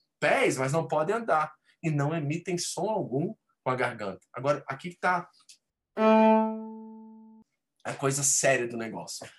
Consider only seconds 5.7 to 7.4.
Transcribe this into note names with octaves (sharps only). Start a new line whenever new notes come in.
A3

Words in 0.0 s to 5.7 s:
Pés, mas não podem andar. E não emitem som algum com a garganta. Agora, aqui está